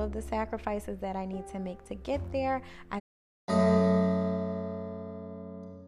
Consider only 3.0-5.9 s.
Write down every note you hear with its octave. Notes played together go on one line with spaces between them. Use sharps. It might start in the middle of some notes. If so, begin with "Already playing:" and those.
F#2 A3 D#5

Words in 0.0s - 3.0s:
of the sacrifices that I need to make to get there. I